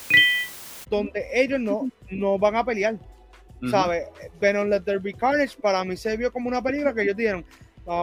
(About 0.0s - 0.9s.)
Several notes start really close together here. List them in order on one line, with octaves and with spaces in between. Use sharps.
D#7 B6 G7